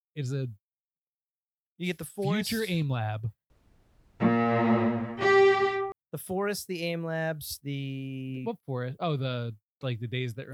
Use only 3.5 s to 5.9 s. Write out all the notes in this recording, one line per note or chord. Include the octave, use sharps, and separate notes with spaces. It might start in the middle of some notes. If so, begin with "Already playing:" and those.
A#2
G4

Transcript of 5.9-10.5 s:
the forest, the AIM labs, the What forest? Oh, the like the days that.